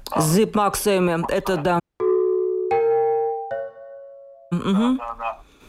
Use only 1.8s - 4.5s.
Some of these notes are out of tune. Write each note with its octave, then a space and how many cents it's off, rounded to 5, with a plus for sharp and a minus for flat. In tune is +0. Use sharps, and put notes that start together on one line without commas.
F#4 +0 A4 -25
A#4 -30 G5 +10
C#5 +0 E5 +35